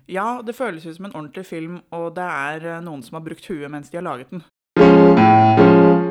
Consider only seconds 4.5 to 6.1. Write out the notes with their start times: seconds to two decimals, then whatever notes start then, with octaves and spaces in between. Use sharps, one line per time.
4.76 F3 G#3 C#4
5.17 A2
5.57 F3 G#3 C#4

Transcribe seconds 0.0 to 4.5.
Ja, det føles ut som en ordentlig film, og det er eh, noen som har brukt huet mens de har laget den.